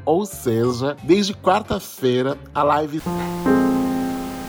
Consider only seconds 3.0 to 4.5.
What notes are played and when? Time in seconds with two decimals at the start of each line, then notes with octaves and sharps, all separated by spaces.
3.06 F3
3.46 G#3 C4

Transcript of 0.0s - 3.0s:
ou seja, desde quarta-feira, a live